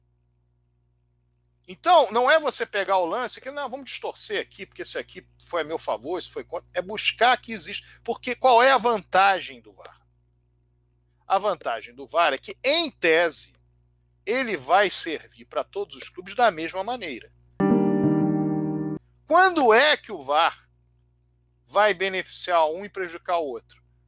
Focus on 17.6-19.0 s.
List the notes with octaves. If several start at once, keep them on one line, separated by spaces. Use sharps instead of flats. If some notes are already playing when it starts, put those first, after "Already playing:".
Already playing: D#3 G3 D4
A#3
D4
D#3
G3